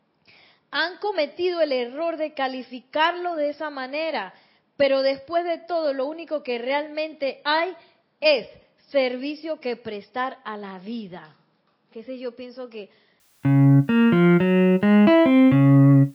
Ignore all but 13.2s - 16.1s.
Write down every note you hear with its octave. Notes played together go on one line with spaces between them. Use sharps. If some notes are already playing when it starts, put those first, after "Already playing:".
C#3
A#3
F3
F#3
G#3
E4
C4
C#3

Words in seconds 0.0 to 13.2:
Han cometido el error de calificarlo de esa manera, pero después de todo lo único que realmente hay es servicio que prestar a la vida. Que sé yo pienso que